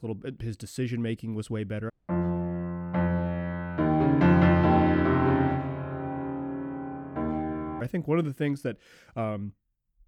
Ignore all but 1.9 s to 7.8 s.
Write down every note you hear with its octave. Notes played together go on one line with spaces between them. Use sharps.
F2 F3
F2 F3
D#2 D#3
C#3
F2 F3
F2 F3
D#2 D#3
C3
C#3
D#2 D#3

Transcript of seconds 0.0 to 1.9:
A little his decision making was way better.